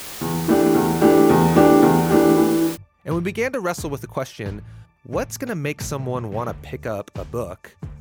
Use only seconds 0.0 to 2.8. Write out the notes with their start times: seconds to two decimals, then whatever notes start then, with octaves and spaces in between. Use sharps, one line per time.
0.21 E2
0.48 E3 A3 D4 G4
0.75 E2
1.01 E3 A3 D4 G4
1.29 E2
1.56 E3 A3 D4 G4
1.82 E2
2.10 E3 A3 D4 G4
2.37 E3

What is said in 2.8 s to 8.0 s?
And we began to wrestle with the question what's going to make someone want to pick up a book